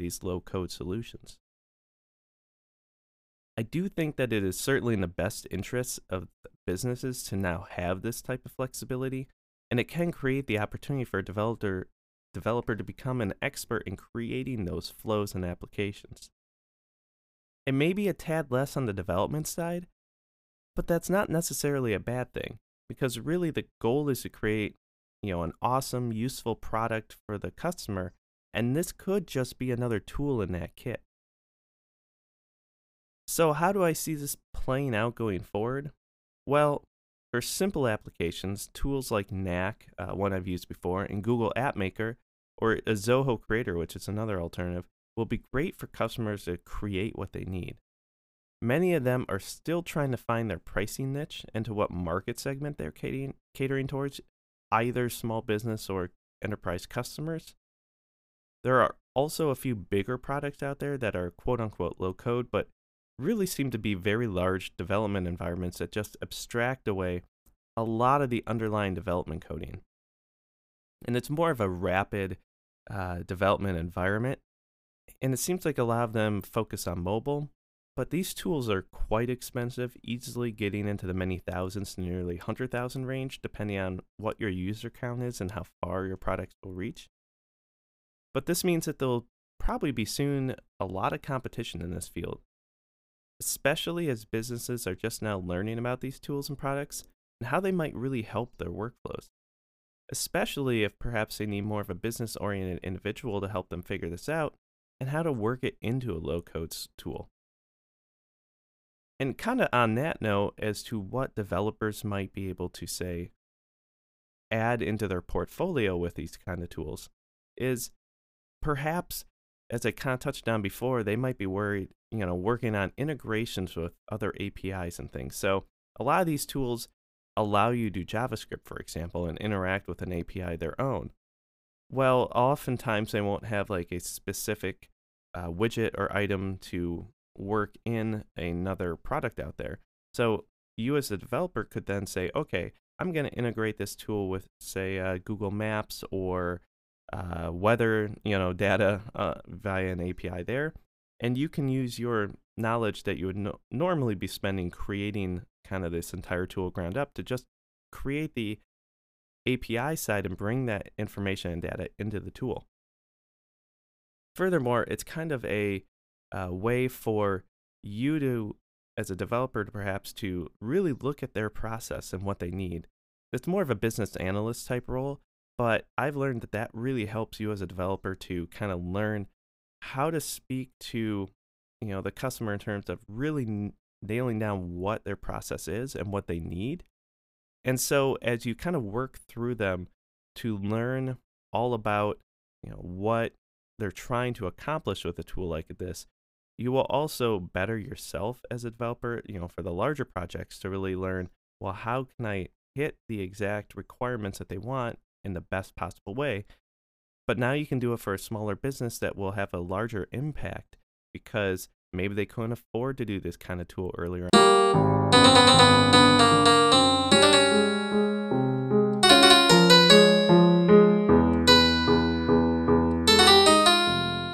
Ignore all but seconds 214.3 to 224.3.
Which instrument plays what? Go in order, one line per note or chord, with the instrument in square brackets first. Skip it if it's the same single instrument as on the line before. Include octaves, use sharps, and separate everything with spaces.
[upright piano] G3 [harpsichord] A#3
[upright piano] G#1
[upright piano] F#2 [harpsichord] B3
[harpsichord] C4
B3
C4
[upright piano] G#1
[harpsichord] B3
[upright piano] D3 [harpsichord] B3
[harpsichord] A#3
[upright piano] D3
[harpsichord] A#3
[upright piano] F#2 [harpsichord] C4
[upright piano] G3 [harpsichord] C#4
[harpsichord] D4
C#4
[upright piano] G#3
G#3
C3
G#3
[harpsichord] F#4
[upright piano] C#4 [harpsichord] F4
[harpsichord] F#4
F4
[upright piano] F3 [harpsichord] A#4
[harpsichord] B4
[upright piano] G#3 [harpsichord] C#5
[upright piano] F3
G#3
E2
[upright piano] E2 [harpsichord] B4
[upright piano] E2
E2
E2
[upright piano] G#3 [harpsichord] A4
[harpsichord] F#4
G4
[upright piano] G#3 [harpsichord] D#4
[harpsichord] F4
[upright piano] F1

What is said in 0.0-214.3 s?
these low code solutions. I do think that it is certainly in the best interests of businesses to now have this type of flexibility, and it can create the opportunity for a developer, developer to become an expert in creating those flows and applications. It may be a tad less on the development side, but that's not necessarily a bad thing because really the goal is to create, you know, an awesome, useful product for the customer, and this could just be another tool in that kit. So, how do I see this playing out going forward? Well, for simple applications, tools like Knack, uh, one I've used before, and Google App Maker, or a Zoho Creator, which is another alternative, will be great for customers to create what they need. Many of them are still trying to find their pricing niche and to what market segment they're catering, catering towards, either small business or enterprise customers. There are also a few bigger products out there that are quote unquote low code, but really seem to be very large development environments that just abstract away a lot of the underlying development coding. And it's more of a rapid uh, development environment. And it seems like a lot of them focus on mobile, but these tools are quite expensive, easily getting into the many thousands to nearly 100,000 range, depending on what your user count is and how far your products will reach. But this means that there'll probably be soon a lot of competition in this field, especially as businesses are just now learning about these tools and products and how they might really help their workflows. Especially if perhaps they need more of a business oriented individual to help them figure this out and how to work it into a low code tool. And kind of on that note, as to what developers might be able to say, add into their portfolio with these kind of tools, is perhaps as I kind of touched on before, they might be worried, you know, working on integrations with other APIs and things. So a lot of these tools allow you to do JavaScript, for example, and interact with an API their own. Well, oftentimes they won't have like a specific uh, widget or item to work in another product out there. So you as a developer could then say, okay, I'm going to integrate this tool with, say, uh, Google Maps or uh, weather, you know, data uh, via an API there, and you can use your knowledge that you would no- normally be spending creating kind of this entire tool ground up to just create the API side and bring that information and data into the tool. Furthermore, it's kind of a, a way for you to, as a developer, to perhaps to really look at their process and what they need. It's more of a business analyst type role but I've learned that that really helps you as a developer to kind of learn how to speak to you know the customer in terms of really nailing down what their process is and what they need. And so as you kind of work through them to learn all about you know what they're trying to accomplish with a tool like this, you will also better yourself as a developer, you know, for the larger projects to really learn, well, how can I hit the exact requirements that they want in the best possible way. But now you can do it for a smaller business that will have a larger impact because maybe they couldn't afford to do this kind of tool earlier